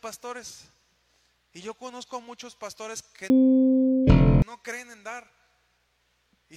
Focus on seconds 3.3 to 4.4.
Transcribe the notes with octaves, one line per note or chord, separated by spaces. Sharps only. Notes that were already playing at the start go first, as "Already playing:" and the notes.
Already playing: C4
F1 F2 D3